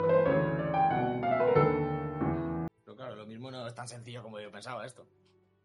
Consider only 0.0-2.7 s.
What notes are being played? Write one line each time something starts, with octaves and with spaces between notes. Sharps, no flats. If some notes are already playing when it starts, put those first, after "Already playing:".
Already playing: G2 E3 B4
C5
D2 C#3 E3 C#5
D5
G5
C2 B2 F#5
F5
E5
B4
A#4
D#2 D3 A4
E2 C#3 E3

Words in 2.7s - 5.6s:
Pero claro, lo mismo no es tan sencillo como yo pensaba esto.